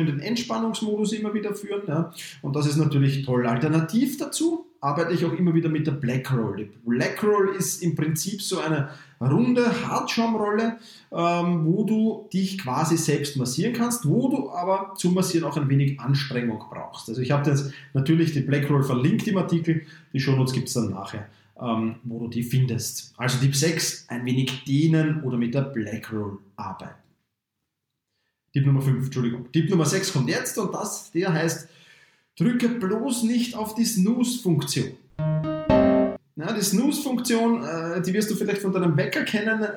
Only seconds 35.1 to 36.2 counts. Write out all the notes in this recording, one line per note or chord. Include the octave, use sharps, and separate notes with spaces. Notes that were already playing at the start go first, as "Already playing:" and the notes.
D#3
D#4
G3 A3 C4 C#5 D#5 A5